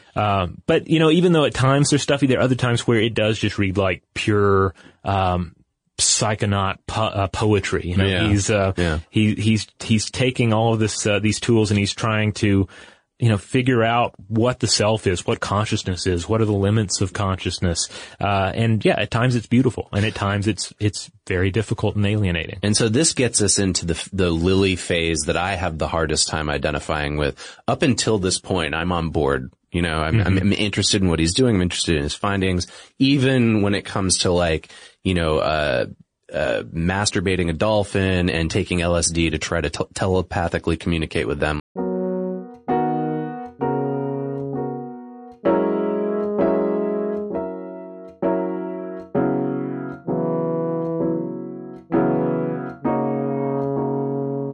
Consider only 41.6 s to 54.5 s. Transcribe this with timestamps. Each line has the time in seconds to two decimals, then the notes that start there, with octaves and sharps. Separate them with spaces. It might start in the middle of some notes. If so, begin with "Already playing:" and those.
41.76 F#3 B3 F#4 A#4
42.68 D#3 B3 F#4 A#4
43.61 C#3 B3 F#4 A#4
44.53 B3 F#4 A#4
45.45 F#3 G#3 C#4 E4 A#4 E5
46.38 F#3 C#4 E4 A#4 E5
47.30 F#3 C#4 E4 A#4 E5
48.22 F#3 C#4 E4 A#4 E5
49.15 C#3 F#3 B3 E4
50.07 C#3 E3 F#3 B3 E4
50.99 C#3 F#3 B3 E4
51.91 C#3 E3 F#3 B3 E4
52.83 C#3 A#3 D#4 F#4 C#5
53.76 A#3 D#4 F#4 C#5